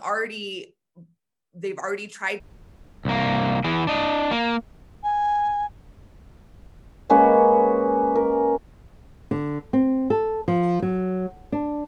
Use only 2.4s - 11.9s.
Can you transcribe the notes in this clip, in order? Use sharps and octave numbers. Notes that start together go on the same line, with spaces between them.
C2 A#3
E3 G#4
D4 D#5
A#3
G#5
G#3 A#3 C#4 B4
A#4
D3
C4
A4
F3
F#3
D4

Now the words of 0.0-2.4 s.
already, they've already tried